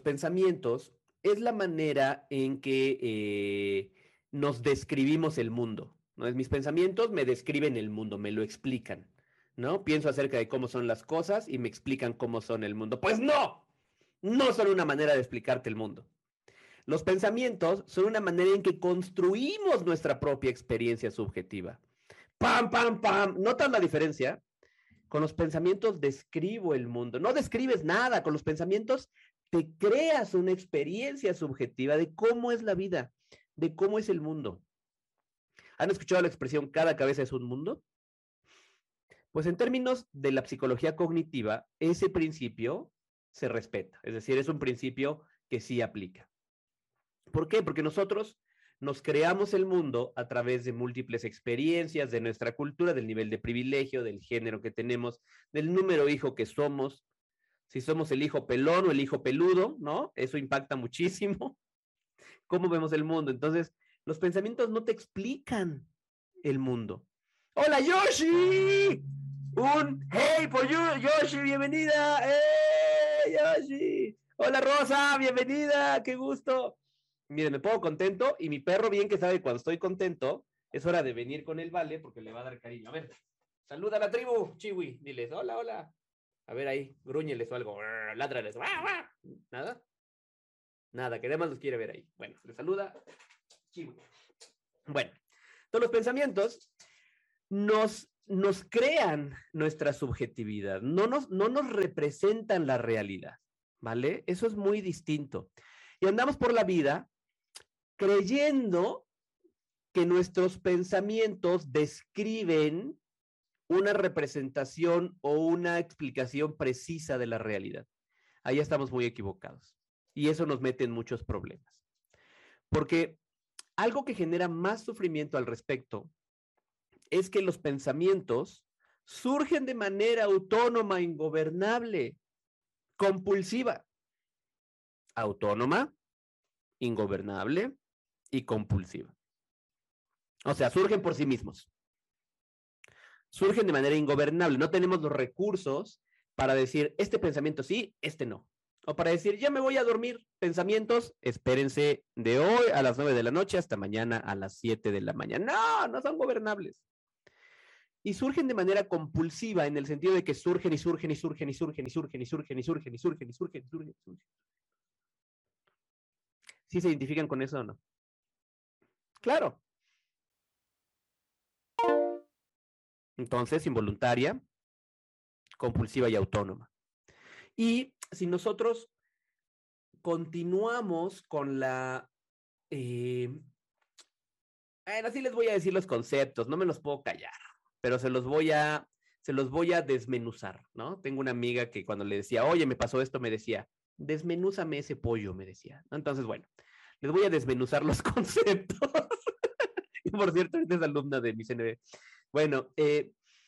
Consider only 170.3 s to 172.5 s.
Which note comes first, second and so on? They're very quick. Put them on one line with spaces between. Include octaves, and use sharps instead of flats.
A#4 F4 D4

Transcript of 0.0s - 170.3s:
pensamientos es la manera en que eh, nos describimos el mundo. Mis pensamientos me describen el mundo, me lo explican. ¿no? Pienso acerca de cómo son las cosas y me explican cómo son el mundo. Pues no, no son una manera de explicarte el mundo. Los pensamientos son una manera en que construimos nuestra propia experiencia subjetiva. ¡Pam, pam, pam! ¿Notan la diferencia? Con los pensamientos describo el mundo. No describes nada. Con los pensamientos te creas una experiencia subjetiva de cómo es la vida, de cómo es el mundo. ¿Han escuchado la expresión cada cabeza es un mundo? Pues en términos de la psicología cognitiva, ese principio se respeta. Es decir, es un principio que sí aplica. ¿Por qué? Porque nosotros nos creamos el mundo a través de múltiples experiencias, de nuestra cultura, del nivel de privilegio, del género que tenemos, del número hijo que somos, si somos el hijo pelón o el hijo peludo, ¿no? Eso impacta muchísimo cómo vemos el mundo. Entonces, los pensamientos no te explican el mundo. Hola Yoshi, un hey por Yoshi, bienvenida. ¡Eh, Yoshi! Hola Rosa, bienvenida, qué gusto. Miren, me pongo contento y mi perro bien que sabe cuando estoy contento, es hora de venir con el vale porque le va a dar cariño. A ver, saluda a la tribu, Chiwi, diles, hola, hola. A ver ahí, gruñeles o algo, ládrales. ¿Nada? Nada, que además los quiere ver ahí. Bueno, le saluda Chiwi. Bueno, todos los pensamientos nos, nos crean nuestra subjetividad, no nos, no nos representan la realidad, ¿vale? Eso es muy distinto. Y andamos por la vida creyendo que nuestros pensamientos describen una representación o una explicación precisa de la realidad. Ahí estamos muy equivocados. Y eso nos mete en muchos problemas. Porque algo que genera más sufrimiento al respecto es que los pensamientos surgen de manera autónoma, ingobernable, compulsiva. Autónoma, ingobernable y compulsiva. O sea, surgen por sí mismos. Surgen de manera ingobernable. No tenemos los recursos para decir, este pensamiento sí, este no. O para decir, ya me voy a dormir, pensamientos, espérense de hoy a las 9 de la noche hasta mañana a las 7 de la mañana. No, no son gobernables. Y surgen de manera compulsiva en el sentido de que surgen y surgen y surgen y surgen y surgen y surgen y surgen y surgen y surgen y surgen. ¿Sí se identifican con eso o no? Claro.